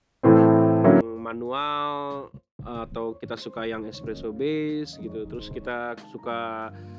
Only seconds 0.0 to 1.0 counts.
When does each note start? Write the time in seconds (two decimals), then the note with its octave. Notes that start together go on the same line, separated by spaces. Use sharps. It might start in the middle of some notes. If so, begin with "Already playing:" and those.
0.23 A2 E3 A3 C4
0.84 D3 F#3 A#3 C#4 E4